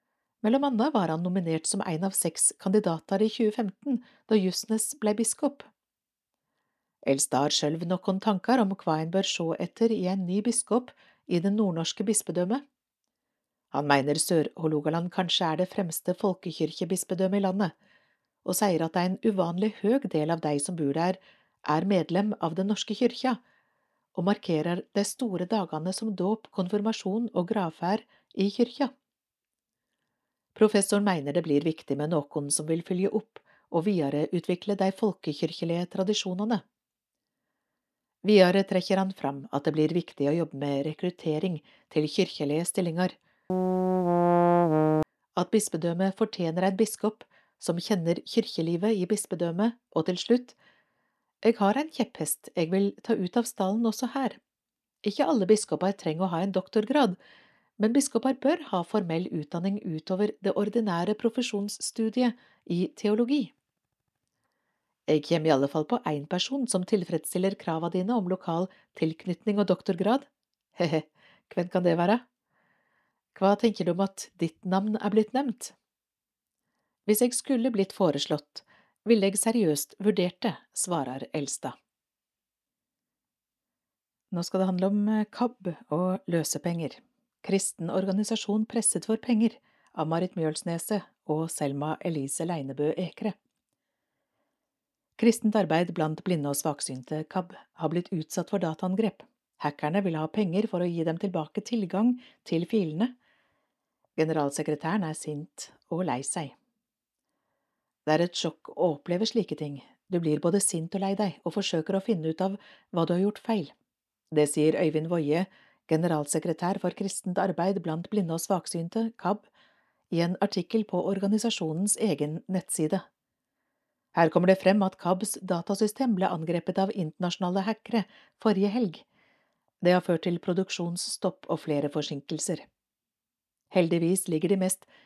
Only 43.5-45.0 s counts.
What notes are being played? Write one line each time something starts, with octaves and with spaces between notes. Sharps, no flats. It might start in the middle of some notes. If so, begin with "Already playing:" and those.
Already playing: F#3
F3
D#3